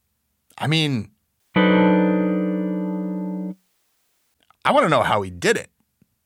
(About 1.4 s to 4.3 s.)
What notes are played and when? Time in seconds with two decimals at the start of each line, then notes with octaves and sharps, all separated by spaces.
1.56 F#3 D4 D#4 A4 B4 C5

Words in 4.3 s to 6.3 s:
I want to know how he did it.